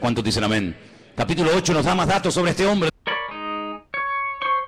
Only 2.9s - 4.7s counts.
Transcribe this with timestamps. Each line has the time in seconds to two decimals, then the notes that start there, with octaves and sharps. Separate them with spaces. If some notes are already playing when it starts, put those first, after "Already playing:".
3.07 A#4 C#5 D5 B5
3.29 G#3 D#4
3.94 C#5
4.42 C5 C#5 C#6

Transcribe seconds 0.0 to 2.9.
¿Cuántos dicen amén? Capítulo 8 nos da más datos sobre este hombre.